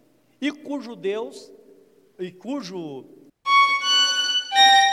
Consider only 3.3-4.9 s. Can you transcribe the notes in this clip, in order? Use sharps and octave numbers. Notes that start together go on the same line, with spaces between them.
C#6
F#6
G5 A#6